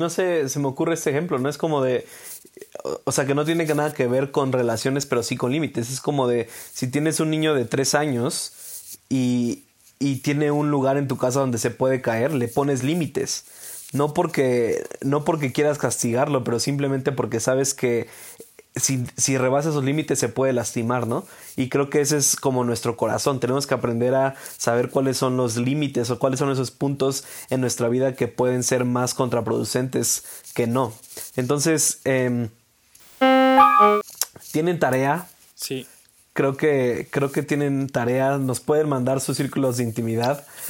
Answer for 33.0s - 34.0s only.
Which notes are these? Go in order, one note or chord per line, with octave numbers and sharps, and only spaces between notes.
C4
G#5 D6 D#6
G#3